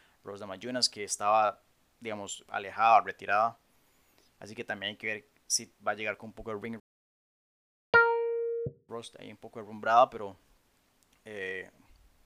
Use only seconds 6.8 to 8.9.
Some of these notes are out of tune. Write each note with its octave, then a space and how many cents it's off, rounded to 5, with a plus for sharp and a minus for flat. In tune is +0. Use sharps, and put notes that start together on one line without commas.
A#4 -5